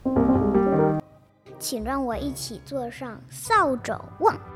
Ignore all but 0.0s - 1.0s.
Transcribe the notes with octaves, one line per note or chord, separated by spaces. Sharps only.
C4
C2 A#3
C4
C2
G#3
G3 A#3
C#4
D#3
A#4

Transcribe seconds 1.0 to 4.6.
请让我一起坐上扫帚，旺，